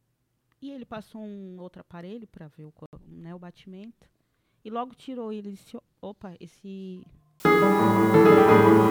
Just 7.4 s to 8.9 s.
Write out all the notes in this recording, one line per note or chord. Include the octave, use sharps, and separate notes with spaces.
E3 G#4
G3
A2
A2
E3 A4
G#4
G3
G4
A2 G#4
A2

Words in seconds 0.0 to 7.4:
E ele passou um outro aparelho para ver o, né, o batimento. E logo tirou e ele disse: opa, esse